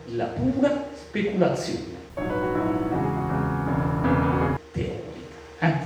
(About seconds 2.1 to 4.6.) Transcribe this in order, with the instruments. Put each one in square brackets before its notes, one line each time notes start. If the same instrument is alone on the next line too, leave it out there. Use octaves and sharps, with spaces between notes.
[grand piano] A#1 G#2 F#3 C#5
B4
F#4
A#1 G#2 F#3 E4
E2 C#3 G#3 F#4
G#4
F#4
E2 C#3 G#3
E1 E2 C#3
E1 E2 C#3 B3
B3
F#4
C#3 G#4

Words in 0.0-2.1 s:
la pura speculazione